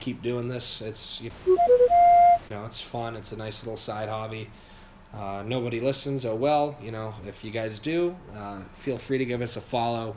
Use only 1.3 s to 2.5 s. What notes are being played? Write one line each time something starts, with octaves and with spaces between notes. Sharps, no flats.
F#4
F5
B4
B4
F5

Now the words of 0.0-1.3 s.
to keep doing this. It's you